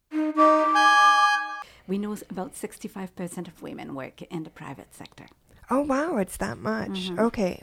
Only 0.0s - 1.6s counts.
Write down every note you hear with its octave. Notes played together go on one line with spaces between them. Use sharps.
D#4
D#4 D6
G#5 G6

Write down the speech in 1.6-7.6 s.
we know about 65% of women work in the private sector. Oh, wow, it's that much. Mm-hmm. Okay,